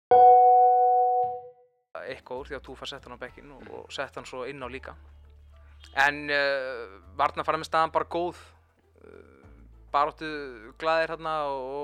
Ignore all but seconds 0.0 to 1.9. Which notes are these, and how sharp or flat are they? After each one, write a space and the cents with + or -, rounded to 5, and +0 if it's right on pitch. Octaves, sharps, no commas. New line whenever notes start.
B4 +0 F#5 +0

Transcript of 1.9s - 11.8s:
eitthvað úr því að Túfa sett hann á bekkin og, og sett hann svo inn á líka en uh, Varnar fara með staðan bara góð uh, baróttu glæðir hérna og,